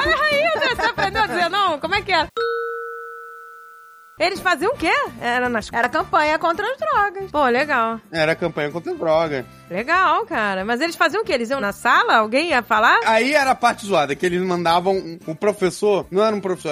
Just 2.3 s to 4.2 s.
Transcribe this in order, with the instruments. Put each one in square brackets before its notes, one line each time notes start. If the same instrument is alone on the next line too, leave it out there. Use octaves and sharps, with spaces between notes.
[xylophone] A#4 [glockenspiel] E6 F#6